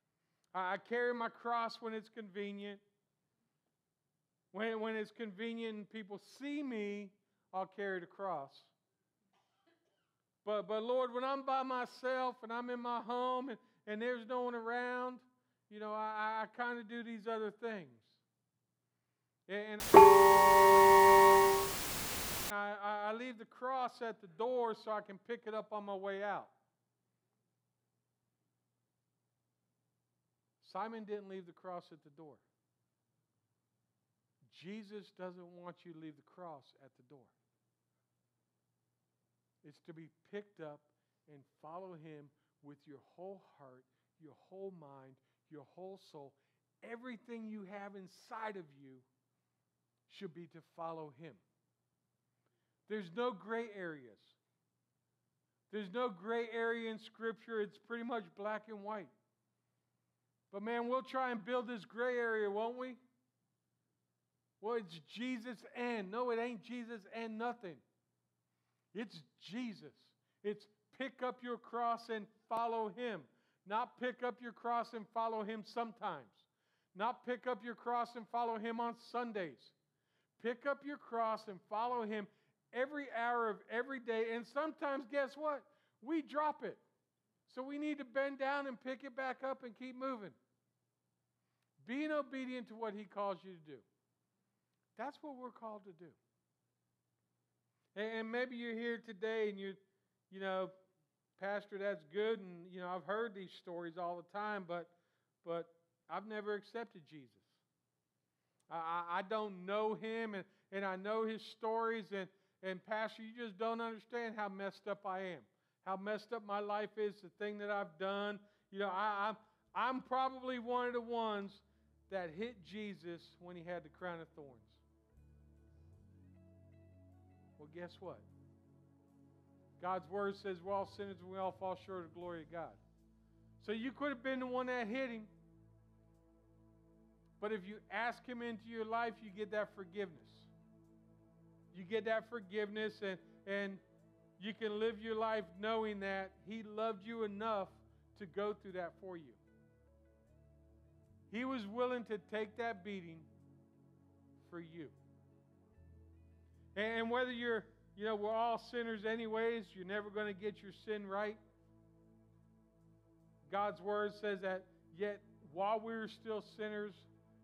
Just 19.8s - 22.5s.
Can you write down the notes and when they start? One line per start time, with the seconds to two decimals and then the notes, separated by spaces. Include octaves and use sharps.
19.94 G3 G4 G#4 A5 A#5 C#6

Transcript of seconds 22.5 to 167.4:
I, I leave the cross at the door so I can pick it up on my way out. Simon didn't leave the cross at the door. Jesus doesn't want you to leave the cross at the door. It's to be picked up and follow him with your whole heart, your whole mind, your whole soul. Everything you have inside of you should be to follow him. There's no gray areas. There's no gray area in Scripture. It's pretty much black and white. But man, we'll try and build this gray area, won't we? Well, it's Jesus and. No, it ain't Jesus and nothing. It's Jesus. It's pick up your cross and follow him. Not pick up your cross and follow him sometimes. Not pick up your cross and follow him on Sundays. Pick up your cross and follow him every hour of every day. And sometimes, guess what? We drop it. So we need to bend down and pick it back up and keep moving. Being obedient to what He calls you to do. That's what we're called to do. And maybe you're here today and you, you know, Pastor, that's good, and you know I've heard these stories all the time, but, but I've never accepted Jesus. I, I don't know Him, and, and I know His stories, and and Pastor, you just don't understand how messed up I am, how messed up my life is, the thing that I've done. You know, I, I'm I'm probably one of the ones that hit Jesus when he had the crown of thorns. Well, guess what? God's word says we're all sinners and we all fall short of the glory of God. So you could have been the one that hit him. But if you ask him into your life, you get that forgiveness. you get that forgiveness and, and you can live your life knowing that He loved you enough to go through that for you. He was willing to take that beating for you. And whether you're, you know, we're all sinners anyways, you're never going to get your sin right. God's word says that yet while we were still sinners,